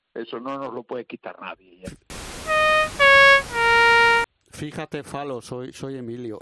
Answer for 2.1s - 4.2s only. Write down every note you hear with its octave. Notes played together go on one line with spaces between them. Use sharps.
D#5
C#5
A#4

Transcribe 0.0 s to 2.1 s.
eso no nos lo puede quitar nadie.